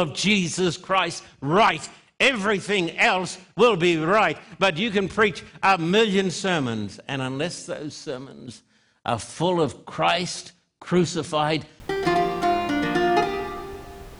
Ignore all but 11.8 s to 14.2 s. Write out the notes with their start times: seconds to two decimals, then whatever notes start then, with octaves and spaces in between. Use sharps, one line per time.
11.89 G4
12.03 F3 A#3 F4
12.16 G4
12.42 G#2 F4
12.69 D4
12.82 F3 A#3
12.95 F4
13.17 G#4
13.22 G4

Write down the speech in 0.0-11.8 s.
of Jesus Christ right, everything else will be right. But you can preach a million sermons, and unless those sermons are full of Christ crucified,